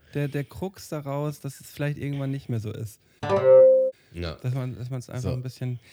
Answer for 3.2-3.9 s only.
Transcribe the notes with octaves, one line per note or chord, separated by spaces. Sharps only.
D3
G3
C3